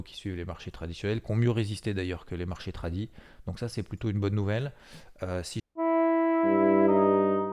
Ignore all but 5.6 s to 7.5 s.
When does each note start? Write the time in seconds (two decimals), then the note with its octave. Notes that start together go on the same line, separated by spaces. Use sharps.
5.78 E4
6.44 G2
6.88 D#4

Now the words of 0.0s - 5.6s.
qui suivent les marchés traditionnels, qui ont mieux résisté d'ailleurs que les marchés tradis. Donc ça c'est plutôt une bonne nouvelle. Euh, si